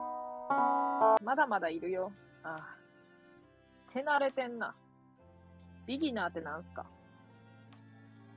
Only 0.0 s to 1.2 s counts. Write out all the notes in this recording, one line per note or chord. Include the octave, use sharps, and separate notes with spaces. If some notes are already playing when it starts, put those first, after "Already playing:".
Already playing: B3 D#4
C#4
B3
A3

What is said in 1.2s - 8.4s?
まだまだいるよ。ああ。手慣れてんな。ビギナーってなんすか？